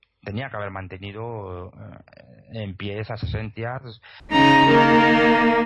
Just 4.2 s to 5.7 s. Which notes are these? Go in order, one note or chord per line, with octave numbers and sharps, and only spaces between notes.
C#3 D#4 A#5
D#3 A#3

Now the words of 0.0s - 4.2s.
tenía que haber mantenido eh, en pie esas esencias